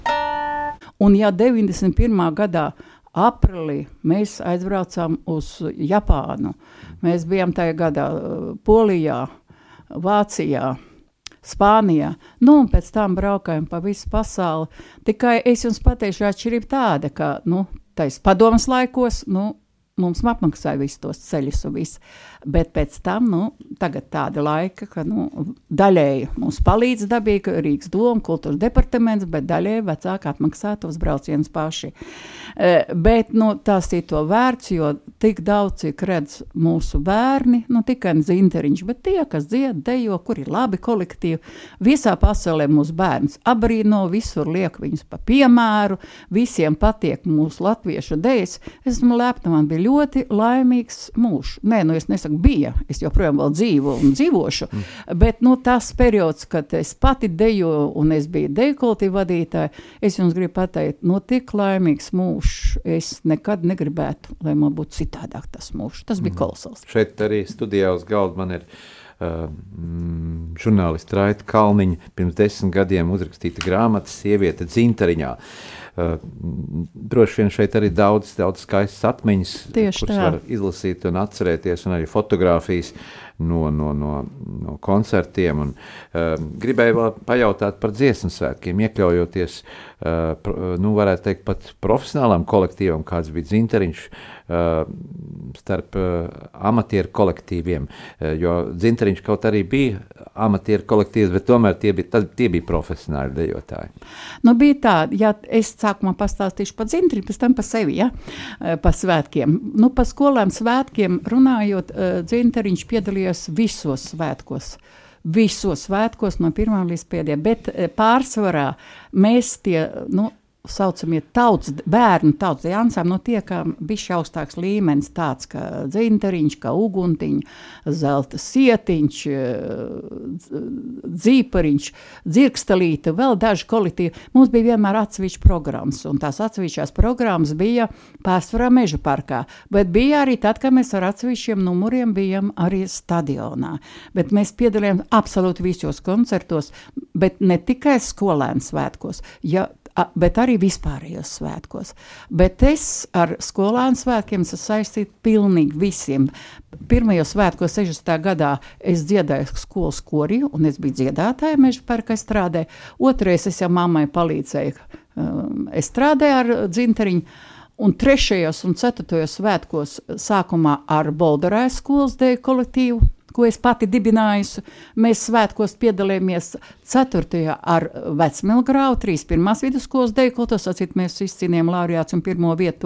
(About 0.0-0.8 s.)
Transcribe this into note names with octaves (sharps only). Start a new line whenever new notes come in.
D4 A#5